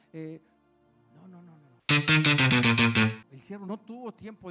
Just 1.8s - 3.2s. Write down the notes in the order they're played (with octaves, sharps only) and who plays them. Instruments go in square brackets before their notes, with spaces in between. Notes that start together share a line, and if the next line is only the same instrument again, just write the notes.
[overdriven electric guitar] D3
D#3
D3
C3
B2
A#2
A#2
A2